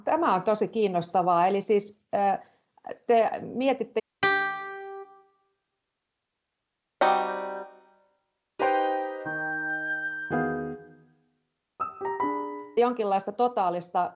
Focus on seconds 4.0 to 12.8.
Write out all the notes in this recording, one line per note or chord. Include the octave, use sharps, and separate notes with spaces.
G4
G3 C4 D#4 F#4 G5
D#4 G4 B4 C5 G5
D#3 G6
E2 D#3 B3 F#4 G#4 F5
D#6 E6
G4 A#5
D4 G#4 B5